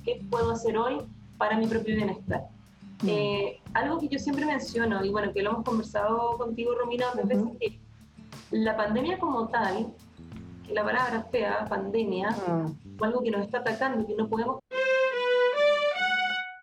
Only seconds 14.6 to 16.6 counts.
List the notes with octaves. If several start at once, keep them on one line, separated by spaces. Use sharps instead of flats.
C5
B4
D5
F#5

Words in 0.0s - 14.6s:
¿Qué puedo hacer hoy para mi propio bienestar? Mm. Eh, algo que yo siempre menciono, y bueno, que lo hemos conversado contigo, Romina, otras veces, que la pandemia como tal, que la palabra fea, pandemia, mm algo que nos está atacando y que no podemos